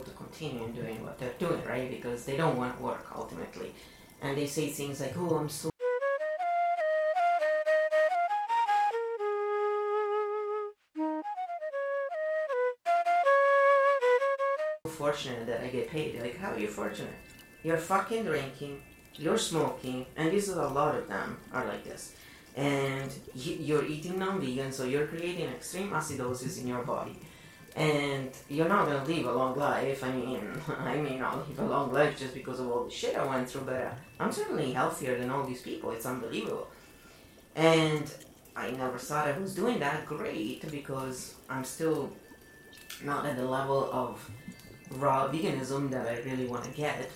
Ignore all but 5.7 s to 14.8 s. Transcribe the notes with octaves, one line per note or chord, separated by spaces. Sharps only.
B4
C#5
D#5
F#5
F5
F5
D#5
F#5
F5
D#5
D#5
D#5
F#5
F5
G#5
A#5
G#5
A#4
G#4
D#4
G#5
F#5
F5
D#5
C#5
F5
D#5
C#5
B4
F5
F5
C#5
B4
C#5
C#5
D#5